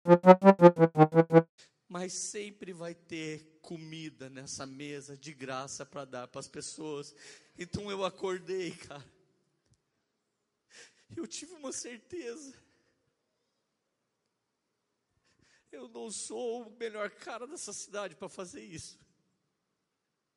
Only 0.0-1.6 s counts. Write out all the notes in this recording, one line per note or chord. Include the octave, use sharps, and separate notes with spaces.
F3
F#3
G3
F3
E3
D#3
E3
E3